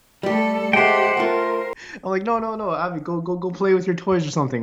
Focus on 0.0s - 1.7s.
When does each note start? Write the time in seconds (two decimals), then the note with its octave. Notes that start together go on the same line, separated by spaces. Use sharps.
0.23 G3 A3 G4 A4
0.73 G#3 A3 G4 C5 F#5 G5
1.17 A3 F4 A#4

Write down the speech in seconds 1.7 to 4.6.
I'm like, no no no, Abby, go go go play with your toys or something,